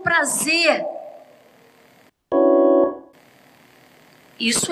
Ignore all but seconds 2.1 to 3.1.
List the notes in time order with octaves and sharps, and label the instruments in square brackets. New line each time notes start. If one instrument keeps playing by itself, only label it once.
[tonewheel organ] C#4 D4 E4 F#4 B4 C#5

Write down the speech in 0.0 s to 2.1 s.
prazer.